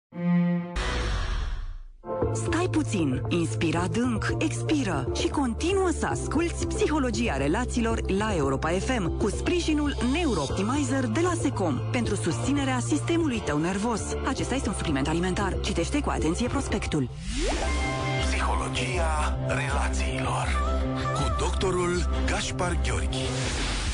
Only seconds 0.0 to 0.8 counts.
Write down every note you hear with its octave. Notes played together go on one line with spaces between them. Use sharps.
F3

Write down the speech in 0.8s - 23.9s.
Stai puțin, inspira adânc, expiră și continuă să asculți Psihologia Relațiilor la Europa FM cu sprijinul Neurooptimizer de la Secom pentru susținerea sistemului tău nervos. Acesta este un supliment alimentar. Citește cu atenție prospectul. Psihologia Relațiilor cu doctorul Gaspar Gheorghi.